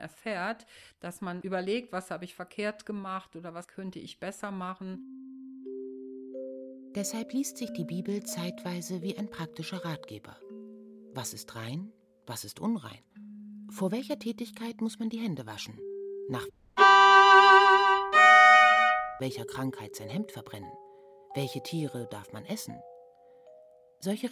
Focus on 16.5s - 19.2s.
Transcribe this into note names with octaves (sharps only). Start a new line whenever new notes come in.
G4 B5
D#5 F#5